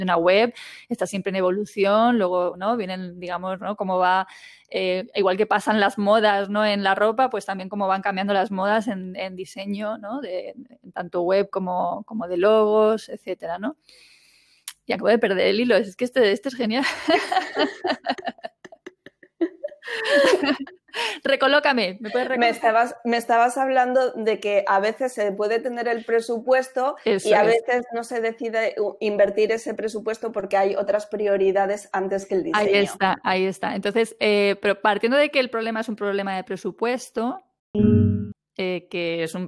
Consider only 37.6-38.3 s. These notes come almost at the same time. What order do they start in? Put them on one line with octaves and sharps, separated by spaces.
G#3 A#2 G2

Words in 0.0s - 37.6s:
una web, está siempre en evolución, luego, ¿no? Vienen, digamos, ¿no? Cómo va, eh, igual que pasan las modas, ¿no? En la ropa, pues también cómo van cambiando las modas en, en diseño, ¿no? De, tanto web como, como de logos, etcétera, ¿no? Y acabo de perder el hilo, es que este, este es genial. Recolócame, ¿me puedes me estabas, me estabas hablando de que a veces se puede tener el presupuesto y a veces no se decide invertir ese presupuesto porque hay otras prioridades antes que el diseño. Ahí está, ahí está. Entonces, eh, pero partiendo de que el problema es un problema de presupuesto,